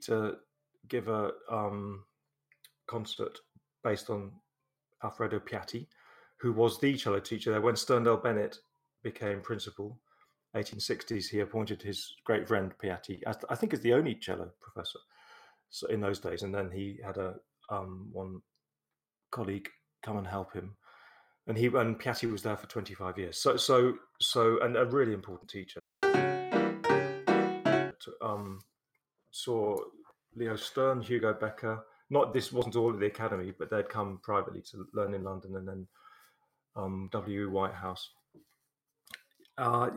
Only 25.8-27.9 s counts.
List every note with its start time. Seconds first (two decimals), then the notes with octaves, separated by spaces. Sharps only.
26.03 G4
26.14 C#3 F#4
26.52 E3 G3 A#3
26.84 A#4
26.89 C#3 G4
27.27 E3 G3 A#3 F#4
27.65 C#3 E4
27.72 F#4